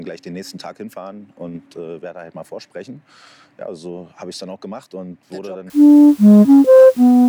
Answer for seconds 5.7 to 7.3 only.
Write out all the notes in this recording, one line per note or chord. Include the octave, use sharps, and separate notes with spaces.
D4
G#3
C#4
C5
B3